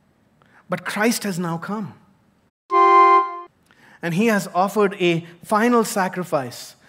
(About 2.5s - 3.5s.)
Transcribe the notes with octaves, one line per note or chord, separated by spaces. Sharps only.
F4 G4 C6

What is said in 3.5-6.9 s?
and he has offered a final sacrifice.